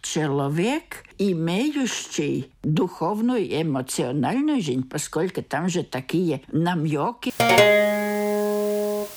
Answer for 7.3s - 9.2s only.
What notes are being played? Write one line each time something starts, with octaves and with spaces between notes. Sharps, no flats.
A#3
F#3
G#3